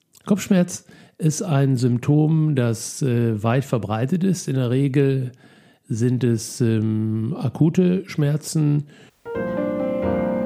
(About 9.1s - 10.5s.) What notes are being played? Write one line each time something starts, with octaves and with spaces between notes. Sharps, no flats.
A#4
C2 A#2 F3 C5
D4
C4
C2 A#2 F3 A#3